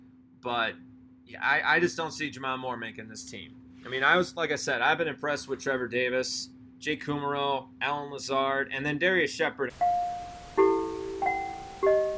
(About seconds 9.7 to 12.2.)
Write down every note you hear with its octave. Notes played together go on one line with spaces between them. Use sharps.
F5
E4 G4 A4
F#5 G5
G4 D#5